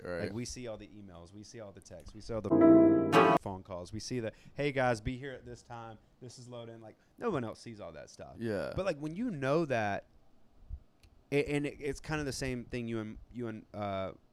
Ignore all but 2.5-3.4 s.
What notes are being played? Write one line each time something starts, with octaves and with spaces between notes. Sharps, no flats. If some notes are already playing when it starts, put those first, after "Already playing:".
Already playing: G2 D#3 G#3 C4 D#4 E4
E4
F3 A3 C#4 E4 G4